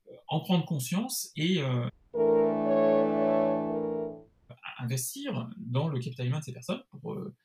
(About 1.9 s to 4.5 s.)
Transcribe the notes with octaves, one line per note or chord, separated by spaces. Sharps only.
A2 E3 A3 D4 A#4
C#5
C#5
A#4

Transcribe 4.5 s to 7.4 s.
investir dans le capital humain de ces personnes pour